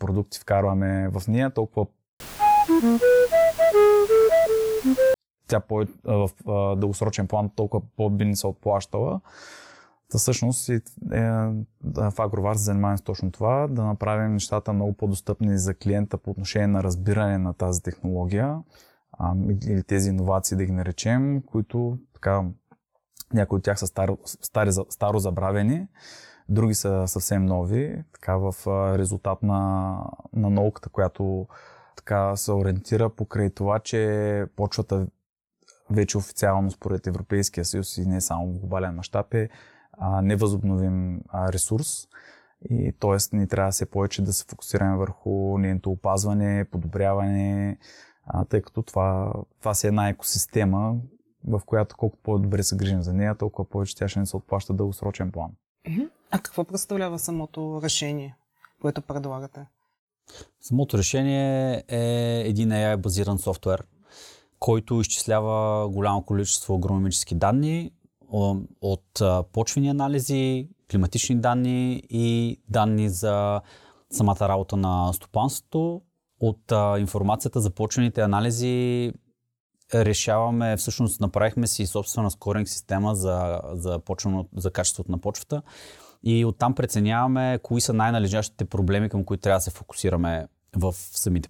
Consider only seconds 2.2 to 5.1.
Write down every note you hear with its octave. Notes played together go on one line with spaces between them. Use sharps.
G#5
E4
A#3
B4
E5
E5
G#4
A4
E5
A4
C4
C5